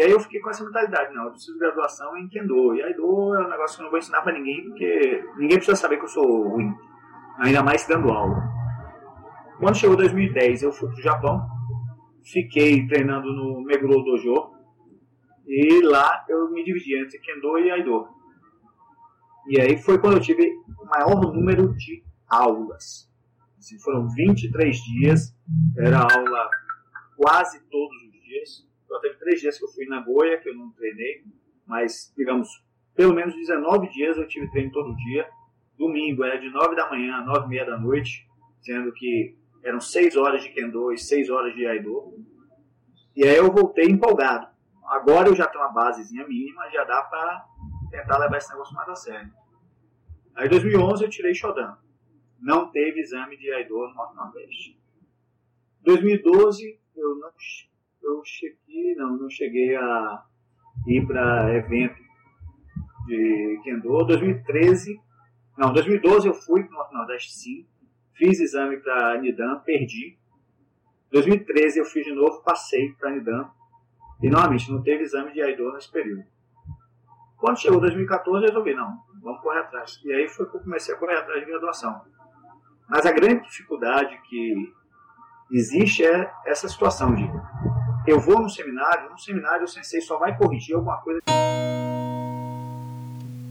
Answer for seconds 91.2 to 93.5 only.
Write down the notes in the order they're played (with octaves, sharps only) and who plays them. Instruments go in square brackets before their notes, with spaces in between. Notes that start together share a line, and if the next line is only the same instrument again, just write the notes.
[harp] B2 [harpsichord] D#4